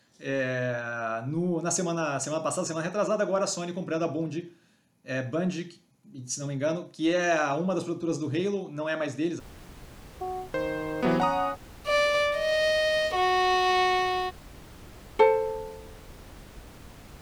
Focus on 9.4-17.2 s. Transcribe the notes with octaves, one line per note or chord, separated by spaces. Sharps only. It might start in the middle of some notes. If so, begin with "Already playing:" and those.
F#4
D#3 C5
C3 E3 F#3 B3
C#4 F#5 A#5 D#6
D5
D#5
F#4
A4 C5 A5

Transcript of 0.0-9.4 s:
é, no, na semana, semana passada, semana retrasada, agora a Sony comprando a Bond, é, se não me engano, que é uma das produtoras do Halo, não é mais deles,